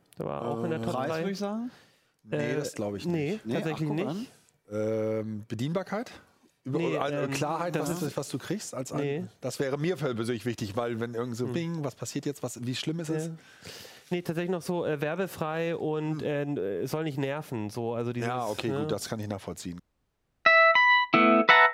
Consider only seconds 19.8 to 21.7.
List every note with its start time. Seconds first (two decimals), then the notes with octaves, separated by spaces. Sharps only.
20.46 E5
20.75 B5
21.14 A3 B3 E4
21.49 B4 E5 F#5 A5 A#5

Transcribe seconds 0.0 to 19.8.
Da war auch in der Top Preis 3. würde ich sagen. Nee, Äh, das glaube ich nicht. Nee, Nee, tatsächlich ach, nicht. Ähm, Bedienbarkeit? Über, Nee, also ähm, Klarheit, das was, ist- was du kriegst als ein, Nee. Das wäre mir persönlich wichtig, weil wenn irgend so Bing, was passiert jetzt, was, wie schlimm ist es? Ja. Nee, tatsächlich noch so äh, werbefrei und äh, es soll nicht nerven. So, also dieses, Ja, okay, ne? gut, das kann ich nachvollziehen.